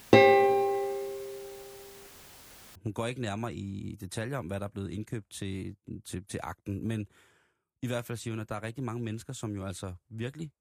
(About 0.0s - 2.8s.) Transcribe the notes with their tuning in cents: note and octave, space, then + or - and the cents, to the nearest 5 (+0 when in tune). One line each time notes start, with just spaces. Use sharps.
G4 +20 C5 +45